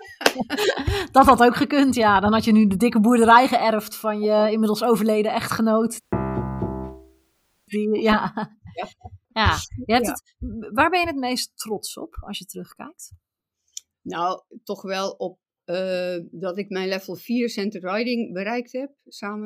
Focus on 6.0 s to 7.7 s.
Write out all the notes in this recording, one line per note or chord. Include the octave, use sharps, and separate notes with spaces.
C2
C2
C2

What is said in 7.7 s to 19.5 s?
Die, ja. ja. ja. Je hebt Het, waar ben je het meest trots op als je terugkijkt? Nou, toch wel op uh, dat ik mijn level 4 center riding bereikt heb, samen